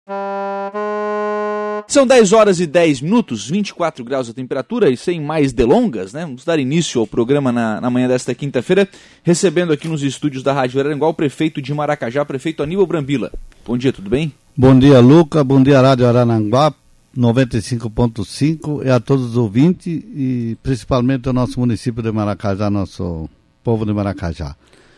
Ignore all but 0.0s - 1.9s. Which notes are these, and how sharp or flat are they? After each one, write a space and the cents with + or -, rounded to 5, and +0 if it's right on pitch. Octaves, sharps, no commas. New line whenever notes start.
G3 +15
G#3 +15